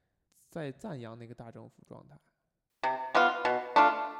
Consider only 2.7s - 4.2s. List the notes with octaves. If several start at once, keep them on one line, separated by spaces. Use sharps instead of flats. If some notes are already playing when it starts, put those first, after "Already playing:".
C3
G3 B3 F4
B2
A3 D4 F4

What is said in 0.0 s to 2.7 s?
在赞扬那个大政府状态？